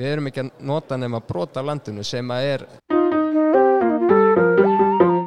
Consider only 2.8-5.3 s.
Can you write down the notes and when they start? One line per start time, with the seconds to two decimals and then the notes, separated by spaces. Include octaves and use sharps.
2.90 D#4 F4
3.12 D#4
3.32 D#4
3.54 C4 G4
3.81 A#3 F4
3.90 D#4
4.00 F4
4.09 G3 A4
4.36 F3 A#4
4.57 G3
4.65 A5
4.79 G3
4.92 A#5
5.00 F3 C6
5.09 A#5